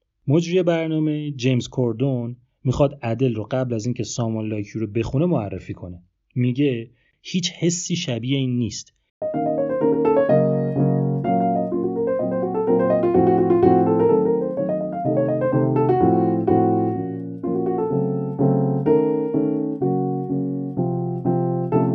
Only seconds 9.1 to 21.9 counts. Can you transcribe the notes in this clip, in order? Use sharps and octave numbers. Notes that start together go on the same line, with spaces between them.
D#5
D#3 A#3 C#4 F5
D#5
C#5
C5
D#3 A#3 C#4 A#4
A#4
A4
C#5
C#3 F#3 A#3 C#4 D#5
C#3 F#3 A#3 C#4
A#2 F#3 A#3 C#4 F5
F5
D#5
A#2 F#3 A#3 C#4 F4
F#4
A#4
C5
A#2 F#3 C4 D#5
C5
F#4
A4
A#2 F#3 C4 A#4
C5
D#5
F4
A2 F3 C4 F#4
F#4
F#4
F4
A2 F3 C4 F#4
A4
A#4
D#3 F#3 A3 C4 A4
A#4
C5
D#3 F#3 A3 C4 C#5
D#5
D#5
F5
C3 D#3 A3 D#5
C#5
D#5
C5
C3 D#3 A3 C5
A4
F#4
A2 F3 C4
A2 F3 C4 F#4
A#2 F3 A#3 C#4
A#2 F3 A#3 C#4 F4
F#4
F#4
A4
C#3 F#3 A3 C4
C#3 F#3 A3 C4
D#3 A3 C#4 A#4
D#3 A3 C#4
C#3 F#3 A#3 C#4 F#4
C#3 F#3 A#3 C#4
C3 F3 C4
C3 F3 C4
C3 F3 A3 C#4 A4